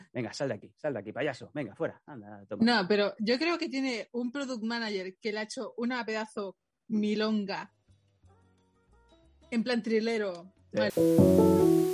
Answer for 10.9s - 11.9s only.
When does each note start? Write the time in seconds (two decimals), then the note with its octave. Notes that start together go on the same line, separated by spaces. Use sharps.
10.97 E3 B4
11.18 F#2
11.38 E3 A4
11.59 E3 F#4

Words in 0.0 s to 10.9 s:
Venga, sal de aquí, sal de aquí, payaso. Venga, fuera. Anda, toma. No, pero yo creo que tiene un product manager que le ha hecho una pedazo milonga en plan trilero a Sí.